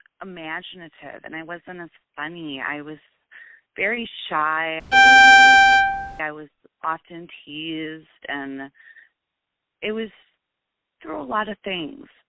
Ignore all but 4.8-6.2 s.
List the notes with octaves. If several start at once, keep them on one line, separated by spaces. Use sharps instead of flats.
G5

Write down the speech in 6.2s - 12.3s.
I was often teased and it was through a lot of things.